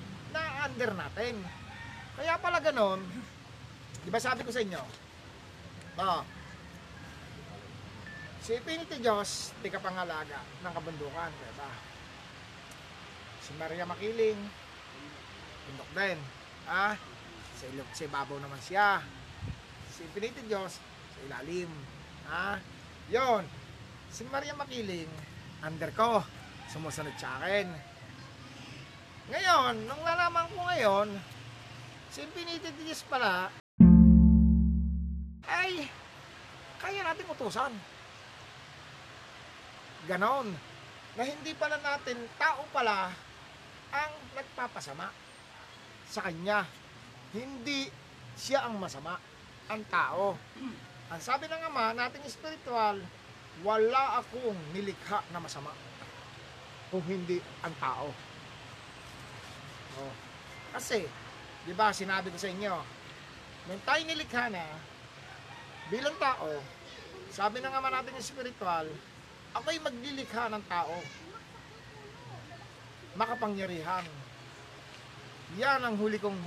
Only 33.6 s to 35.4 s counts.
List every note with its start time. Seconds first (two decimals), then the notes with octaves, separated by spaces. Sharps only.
33.80 C#2 F3 A3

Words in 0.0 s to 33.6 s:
na-under natin. Kaya pala ganon, di ba sabi ko sa inyo, oh, si Infinity Diyos, di ka pangalaga ng kabundukan, di ba? Si Maria Makiling, tundok din. Ah, sa ilog, sa ibabaw naman siya. Si Infinity Diyos, sa ilalim. Ah, yon. Si Maria Makiling, under ko, sumusunod sa akin. Ngayon, nung nalaman ko ngayon, si Infinity Diyos pala,